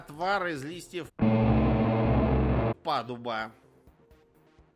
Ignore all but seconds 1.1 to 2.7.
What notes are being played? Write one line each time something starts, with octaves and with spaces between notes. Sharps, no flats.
A#2 A3
C2
A#2
A#2
C2
C2
A#2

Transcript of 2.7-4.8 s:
падуба.